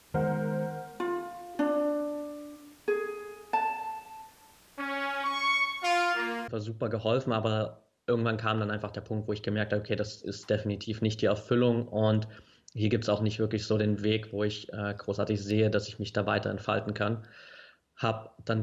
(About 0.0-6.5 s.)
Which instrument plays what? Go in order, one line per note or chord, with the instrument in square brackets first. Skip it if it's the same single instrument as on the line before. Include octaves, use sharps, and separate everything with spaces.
[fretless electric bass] D#3 G#3 B3 [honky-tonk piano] A#4 C5 F#5
[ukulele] F4
D4
G#4
A5
[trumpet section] C#4
C#6
F4
A#3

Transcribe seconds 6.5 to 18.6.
Fall super geholfen, aber irgendwann kam dann einfach der Punkt, wo ich gemerkt habe, okay, das ist definitiv nicht die Erfüllung und hier gibt es auch nicht wirklich so den Weg, wo ich äh, großartig sehe, dass ich mich da weiter entfalten kann. Hab dann